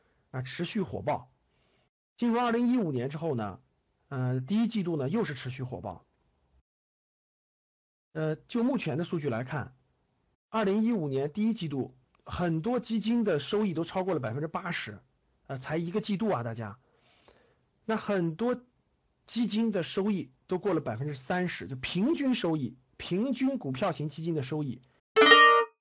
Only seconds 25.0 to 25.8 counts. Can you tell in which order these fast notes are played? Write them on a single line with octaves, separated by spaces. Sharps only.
A4 D4 D#5 A#4